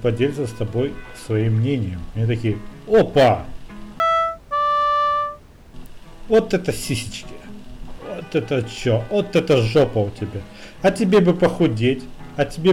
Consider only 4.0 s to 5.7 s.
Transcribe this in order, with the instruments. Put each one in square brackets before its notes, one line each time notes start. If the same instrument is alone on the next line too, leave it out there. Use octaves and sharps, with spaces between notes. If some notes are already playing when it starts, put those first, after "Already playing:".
Already playing: [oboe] E5
D5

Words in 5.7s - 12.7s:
вот это сисечки, вот это чё, вот это жопа у тебя. А тебе бы похудеть, а тебе